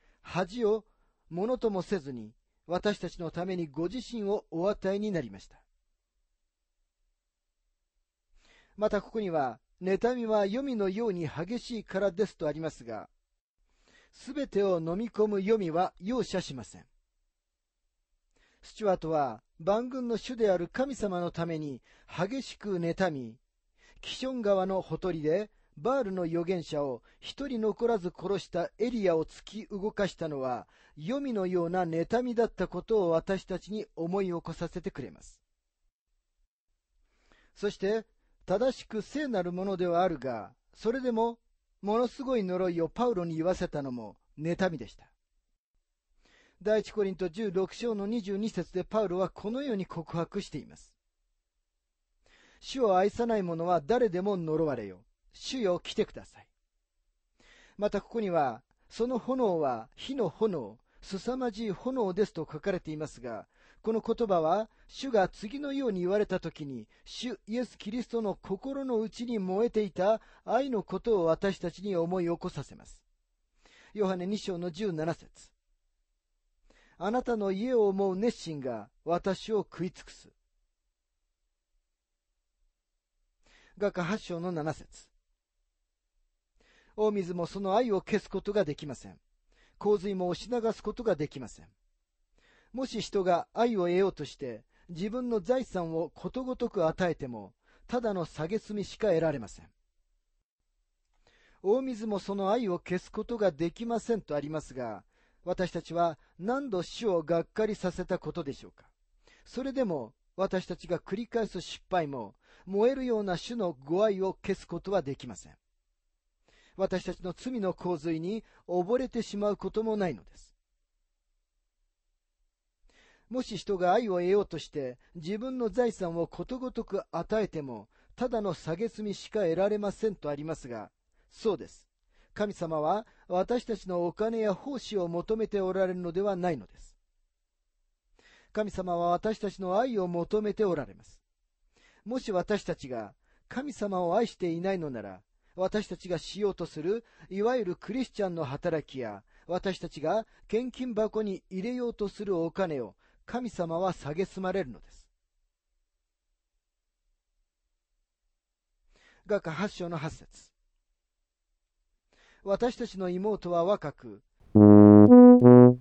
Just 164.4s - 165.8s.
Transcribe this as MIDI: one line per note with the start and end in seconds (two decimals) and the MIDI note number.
164.56 165.07 44
165.09 165.34 59
165.42 165.66 47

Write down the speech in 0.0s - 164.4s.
恥をものともせずに、私たちのためにご自身をお与えになりました。またここには、妬みは黄泉のように激しいからですとありますが、すべてを飲み込む黄泉は容赦しません。スチュワートは万軍の主である神様のために激しく妬み、キション川のほとりでバールの預言者を一人残らず殺したエリアを突き動かしたのは、黄泉のような妬みだったことを私たちに思い起こさせてくれます。そして、正しく聖なるものではあるが、それでも、ものすごい呪いをパウロに言わせたのも、妬みでした。第一コリント16章の22節でパウロはこのように告白しています。主を愛さない者は誰でも呪われよ。主よ来てください。またここには、その炎は火の炎、凄まじい炎ですと書かれていますが、この言葉は、主が次のように言われたときに、主イエス・キリストの心の内に燃えていた愛のことを私たちに思い起こさせます。ヨハネ2章の17節 あなたの家を思う熱心が私を食い尽くす。画家8章の7節 大水もその愛を消すことができません。洪水も押し流すことができません。もし人が愛を得ようとして自分の財産をことごとく与えても、ただの蔑みしか得られません。大水もその愛を消すことができませんとありますが、私たちは何度死をがっかりさせたことでしょうか。それでも私たちが繰り返す失敗も燃えるような種のご愛を消すことはできません。私たちの罪の洪水に溺れてしまうこともないのです。もし人が愛を得ようとして自分の財産をことごとく与えても、ただの蔑みしか得られませんとありますが、そうです。神様は私たちのお金や奉仕を求めておられるのではないのです。神様は私たちの愛を求めておられます。もし私たちが神様を愛していないのなら、私たちがしようとする、いわゆるクリスチャンの働きや、私たちが献金箱に入れようとするお金を神様は蔑まれるのです。画家八章の八節私たちの妹は若く、